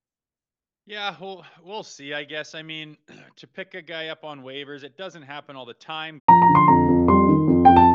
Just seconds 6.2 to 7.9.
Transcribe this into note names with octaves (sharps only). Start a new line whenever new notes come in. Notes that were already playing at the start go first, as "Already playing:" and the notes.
F3 A#5
A#5
D3
C6
F2 A#5
F2
G3 C6
D#3
F2
F2 G5
A5